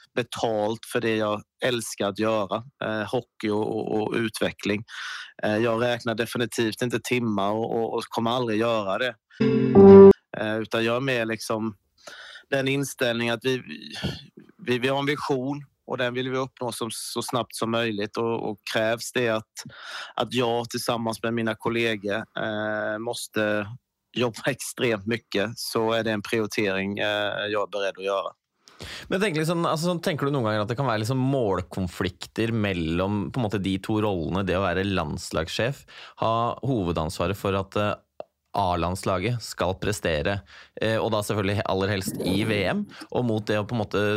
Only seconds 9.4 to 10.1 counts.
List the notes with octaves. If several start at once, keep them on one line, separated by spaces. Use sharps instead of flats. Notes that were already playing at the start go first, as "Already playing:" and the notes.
Already playing: C3 A3
G2 G3 G4